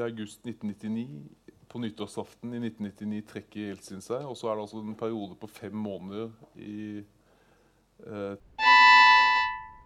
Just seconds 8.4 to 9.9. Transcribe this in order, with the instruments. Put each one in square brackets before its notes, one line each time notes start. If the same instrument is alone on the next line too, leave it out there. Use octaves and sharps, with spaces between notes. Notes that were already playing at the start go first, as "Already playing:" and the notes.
[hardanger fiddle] A5 B5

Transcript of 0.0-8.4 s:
i august 1999. På nyttårsaften i 1999 trekker Jeltsin seg. Og så er det altså en periode på fem måneder i eh,